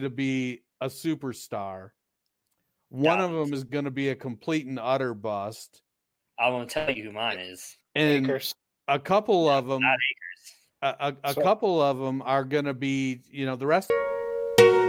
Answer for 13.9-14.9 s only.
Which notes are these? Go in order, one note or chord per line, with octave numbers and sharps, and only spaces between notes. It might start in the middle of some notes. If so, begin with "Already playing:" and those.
Already playing: A#4 C#5
F#4 A#4